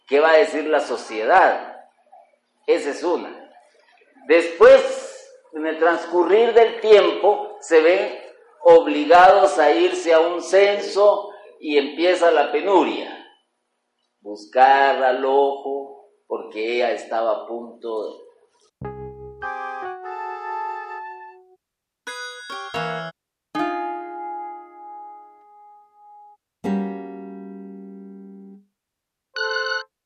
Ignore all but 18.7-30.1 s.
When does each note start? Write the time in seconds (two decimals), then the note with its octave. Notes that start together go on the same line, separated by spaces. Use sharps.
18.81 C2 G#4
19.42 C4 G4 G#4 G5 G#5 D6 G6
19.82 F#4 F#5
20.04 G#4 A4 A5
22.07 B4 D#6 F#6 G#6 C7
22.50 G4 C#5 F6
22.74 E3 A#3 C#5 E5 F5 E6
23.55 D#4 F4 G#4
26.64 G3 A#3 C#4 F#4 G4
29.36 A4 C5 F#6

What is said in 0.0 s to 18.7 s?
¿Qué va a decir la sociedad? Esa es una. Después, en el transcurrir del tiempo, se ven obligados a irse a un censo y empieza la penuria. Buscar al ojo, porque ella estaba a punto